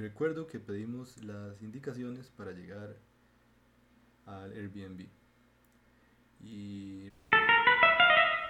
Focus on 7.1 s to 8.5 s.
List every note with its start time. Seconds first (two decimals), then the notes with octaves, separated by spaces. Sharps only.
7.33 A4
7.49 A#4
7.67 B4
7.83 E5
8.00 F5
8.10 D#5
8.17 E5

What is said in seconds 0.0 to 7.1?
recuerdo que pedimos las indicaciones para llegar al Airbnb. Y